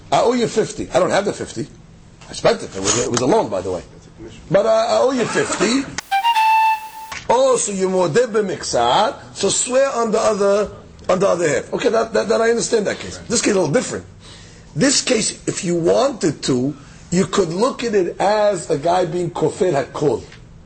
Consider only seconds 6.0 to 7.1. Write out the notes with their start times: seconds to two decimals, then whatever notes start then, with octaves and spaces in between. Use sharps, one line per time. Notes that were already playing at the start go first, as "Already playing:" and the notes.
6.12 G5
6.23 A#5
6.35 A5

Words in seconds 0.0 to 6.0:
I owe you fifty. I don't have the fifty. I spent it. It was, it was a loan, by the way. But I, I owe you fifty.